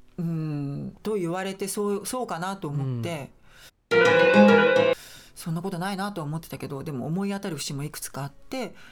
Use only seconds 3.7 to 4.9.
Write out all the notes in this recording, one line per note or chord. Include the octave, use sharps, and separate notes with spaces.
F3 A#4
E3 B4
C5
F#3 B4
G#3 C5
E3 A#4
B4
C5
E3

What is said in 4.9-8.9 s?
そんなことないなとは思ってたけどでも思い当たる節もいくつかあって